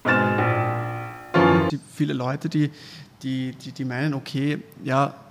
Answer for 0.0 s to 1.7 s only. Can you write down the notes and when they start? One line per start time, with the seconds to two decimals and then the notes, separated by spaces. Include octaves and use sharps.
0.05 G#2 B2 C4 F6 A6 E7
0.38 A#1
1.34 F#2 E3 F3 C#4 F4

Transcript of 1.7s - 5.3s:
viele Leute, die, die, die, die meinen, okay, ja,